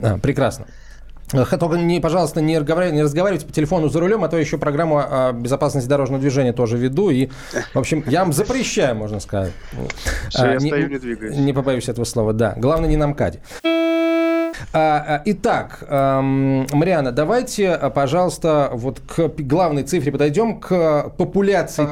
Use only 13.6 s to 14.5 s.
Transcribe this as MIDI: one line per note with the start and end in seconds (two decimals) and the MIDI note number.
13.65 14.50 64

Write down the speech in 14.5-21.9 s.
А, итак, эм, Мариана, давайте, пожалуйста, вот к главной цифре подойдем, к популяции.